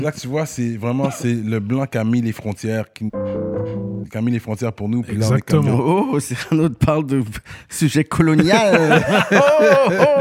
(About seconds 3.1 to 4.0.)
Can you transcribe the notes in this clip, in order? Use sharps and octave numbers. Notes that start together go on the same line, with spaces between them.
G2 C5
E3 A3
A2 B4
G3